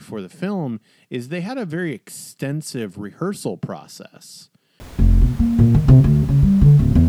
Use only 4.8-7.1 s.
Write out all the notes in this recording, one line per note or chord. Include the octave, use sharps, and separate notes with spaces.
F1
B2
A#3
A#2
D#3
C3
D2
C#3
G3
D3
D1
E2